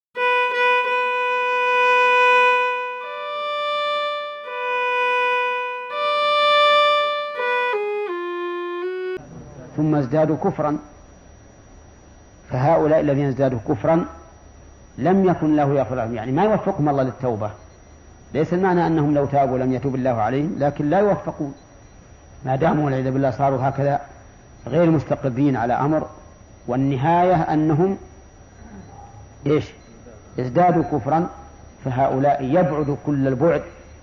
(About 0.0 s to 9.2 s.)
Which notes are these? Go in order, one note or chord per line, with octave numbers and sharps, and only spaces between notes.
B4
B4
B4
D5
B4
D5
B4
G#4
F4
F#4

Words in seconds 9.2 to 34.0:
ثم ازدادوا كفرا. فهؤلاء الذين ازدادوا كفرا لم يكن له يغفر لهم. يعني ما يوفقهم الله للتوبة. ليس المعنى أنهم لو تابوا لم يتوب الله عليهم لكن لا يوفقون. ما داموا والعياذ بالله صاروا هكذا غير مستقرين على أمر. والنهاية أنهم إيش؟ ازدادوا كفرا فهؤلاء يبعد كل البعد